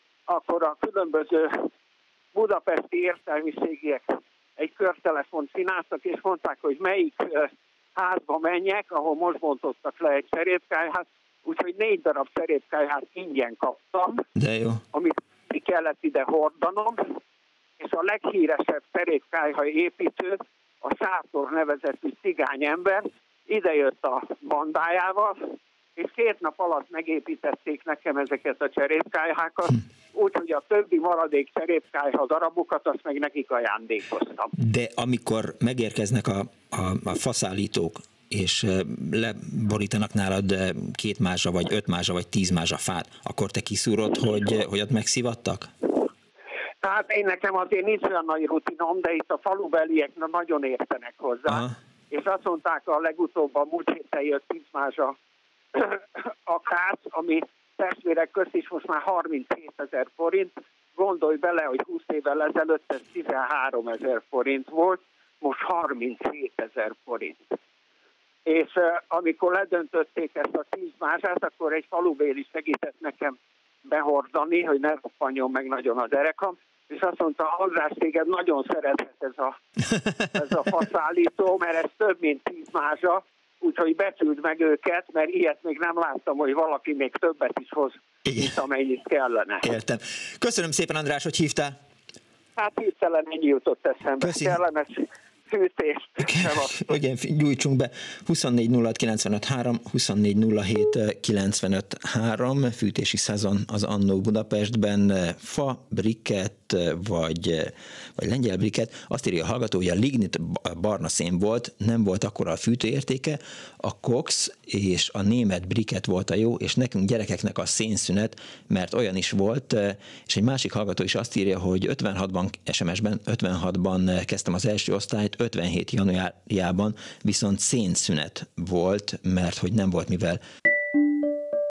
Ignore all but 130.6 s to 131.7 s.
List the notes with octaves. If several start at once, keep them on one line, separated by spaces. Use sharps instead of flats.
D5 B6
D4
D5
D5